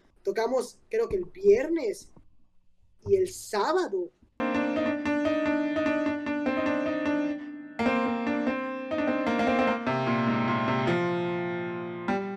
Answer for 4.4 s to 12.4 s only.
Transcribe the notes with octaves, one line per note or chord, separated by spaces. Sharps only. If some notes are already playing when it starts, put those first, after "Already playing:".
Already playing: A#3 C4 D4 D#4
D4
D#4
D4
D4
D#4
D4
D#4
D4
D4
D4
C4
D#4
D4
D#4
D4
A#3
C4
C4
D4
C4
D#4
D4
C4
A#3
A#3
C4
C4
A#3
C3
A#2
G#2
A#2
C3
F3
G3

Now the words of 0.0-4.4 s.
Tocamos creo que el viernes y el sábado.